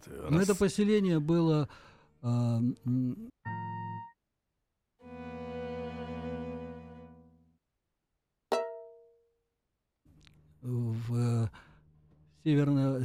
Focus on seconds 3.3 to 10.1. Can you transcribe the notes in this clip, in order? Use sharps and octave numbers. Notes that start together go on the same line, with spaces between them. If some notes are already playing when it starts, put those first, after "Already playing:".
A2 D#3 F3 A#5
E2 A#3 B3 B4
A#4 E5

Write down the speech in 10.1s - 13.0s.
в э, северно,